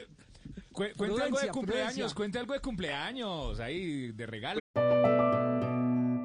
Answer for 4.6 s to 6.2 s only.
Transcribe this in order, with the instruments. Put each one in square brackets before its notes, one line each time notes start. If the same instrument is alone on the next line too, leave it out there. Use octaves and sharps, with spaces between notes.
[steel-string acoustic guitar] B2 [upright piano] D5
[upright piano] D5
[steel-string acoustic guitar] A3 [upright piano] E5
[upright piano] D6
[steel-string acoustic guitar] B2
B2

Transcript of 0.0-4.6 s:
cu- cu- cuente algo de cumpleaños, prudencia. cuente algo de cumpleaños, ahí de regalo.